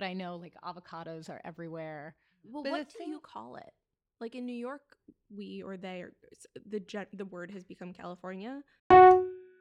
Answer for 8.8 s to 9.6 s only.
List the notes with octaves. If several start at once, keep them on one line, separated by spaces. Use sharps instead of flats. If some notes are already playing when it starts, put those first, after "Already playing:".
F#4